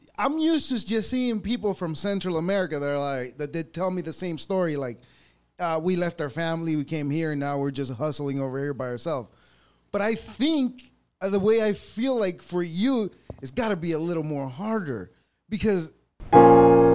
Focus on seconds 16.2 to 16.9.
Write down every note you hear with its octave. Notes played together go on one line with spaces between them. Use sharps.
A#2 F3 A#3 C#4 G#5